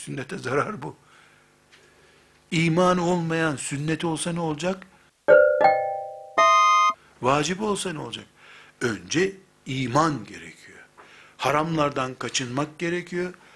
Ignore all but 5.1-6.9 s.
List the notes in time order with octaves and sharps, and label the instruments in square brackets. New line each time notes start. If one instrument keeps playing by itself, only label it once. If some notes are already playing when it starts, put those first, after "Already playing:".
[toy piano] B4 C5 D5
D#5 G5
[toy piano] E5 [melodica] C6 D#6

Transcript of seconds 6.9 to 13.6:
Vacip olsa ne olacak? Önce iman gerekiyor. Haramlardan kaçınmak gerekiyor.